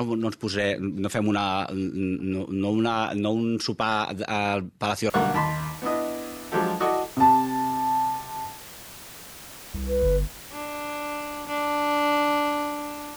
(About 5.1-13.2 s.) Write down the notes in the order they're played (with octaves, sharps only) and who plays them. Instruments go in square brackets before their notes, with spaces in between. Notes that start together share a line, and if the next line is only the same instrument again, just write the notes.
[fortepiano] B1 D3 G3 A#3 F#5 C#6
D#2 A5 B5 C6
B3 D4 E4 D#5
F3 F#3 G#3 D4 G4 A4
E4 F#4 A4 D5 D#5 C#6
[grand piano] C3 A5
[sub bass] C2
[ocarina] B4
[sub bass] G1
[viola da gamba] D4
D4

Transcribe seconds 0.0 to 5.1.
no, no ens posem, no fem una, no, no, una, no un sopar al Palacio